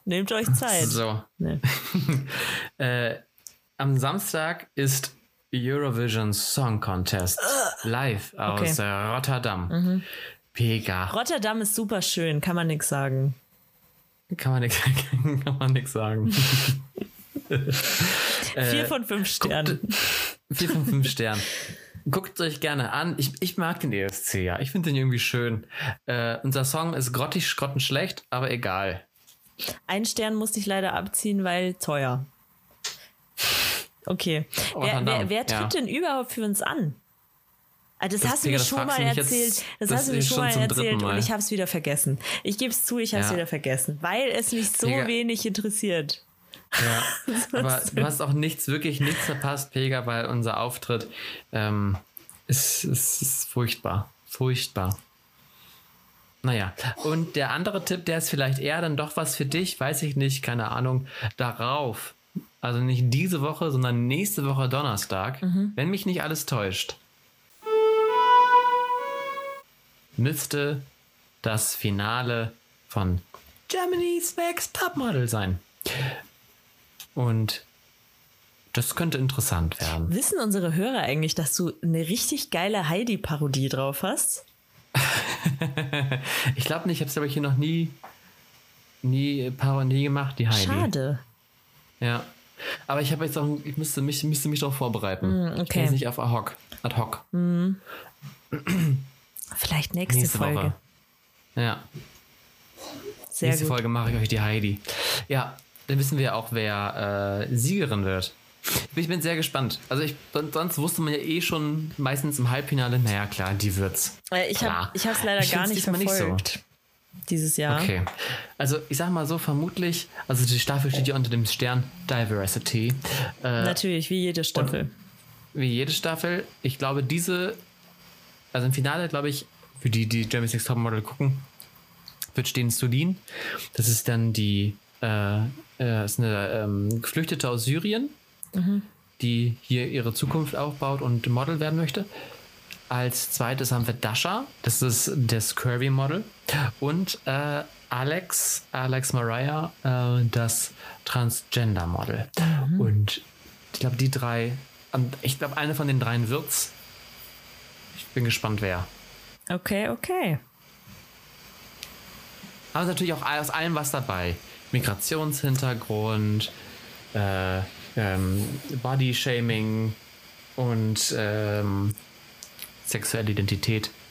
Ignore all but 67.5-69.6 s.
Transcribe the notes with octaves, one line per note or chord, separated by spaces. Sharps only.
A4
B4
C#5